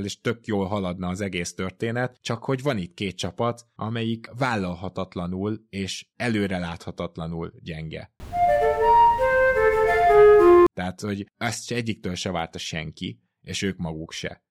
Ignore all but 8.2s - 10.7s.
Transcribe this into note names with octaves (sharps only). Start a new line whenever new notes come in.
F5
D5
A4
A#5
C5
A4
A4
F5
G#4
F4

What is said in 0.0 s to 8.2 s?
és tök jól haladna az egész történet, csak hogy van itt két csapat, amelyik vállalhatatlanul és előreláthatatlanul gyenge.